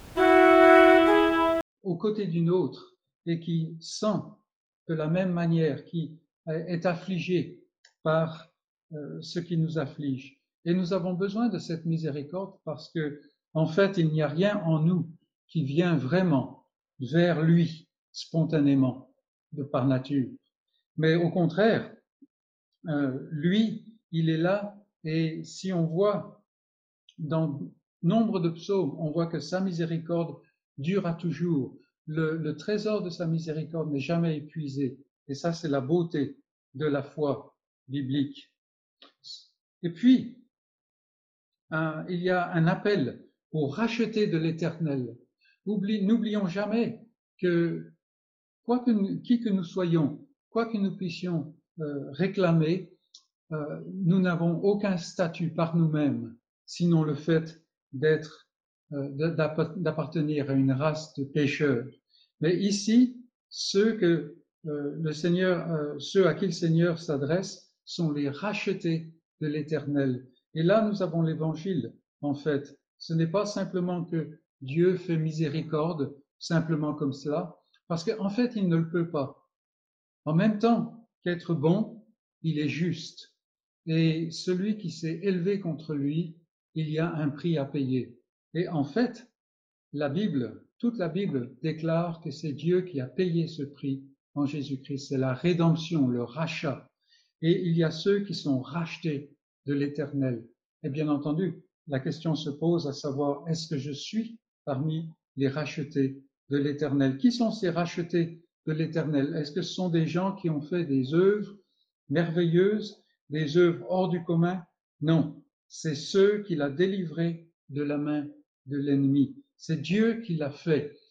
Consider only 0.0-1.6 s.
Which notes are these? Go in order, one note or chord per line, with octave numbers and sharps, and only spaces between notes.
E4 F#4
G#4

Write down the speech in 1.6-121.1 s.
aux côtés d'une autre et qui sent de la même manière, qui est affligé par euh, ce qui nous afflige. Et nous avons besoin de cette miséricorde parce que, en fait, il n'y a rien en nous qui vient vraiment vers lui spontanément, de par nature. Mais au contraire, euh, lui, il est là et si on voit dans nombre de psaumes, on voit que sa miséricorde dure à toujours. Le, le trésor de sa miséricorde n'est jamais épuisé. Et ça, c'est la beauté de la foi biblique. Et puis, il y a un appel pour racheter de l'éternel. N'oublions jamais que, quoi que qui que nous soyons, quoi que nous puissions euh, réclamer, euh, nous n'avons aucun statut par nous-mêmes, sinon le fait d'être, euh, d'appartenir à une race de pécheurs. Mais ici, ceux que le Seigneur, ceux à qui le Seigneur s'adresse, sont les rachetés de l'Éternel. Et là, nous avons l'évangile, en fait. Ce n'est pas simplement que Dieu fait miséricorde, simplement comme cela, parce qu'en fait, il ne le peut pas. En même temps qu'être bon, il est juste. Et celui qui s'est élevé contre lui, il y a un prix à payer. Et en fait, la Bible, toute la Bible déclare que c'est Dieu qui a payé ce prix en Jésus-Christ. C'est la rédemption, le rachat. Et il y a ceux qui sont rachetés de l'éternel. Et bien entendu, la question se pose à savoir, est-ce que je suis parmi les rachetés de l'Éternel? Qui sont ces rachetés de l'Éternel? Est-ce que ce sont des gens qui ont fait des œuvres merveilleuses, des œuvres hors du commun? Non, c'est ceux qu'il a délivrés de la main de l'ennemi. C'est Dieu qui l'a fait.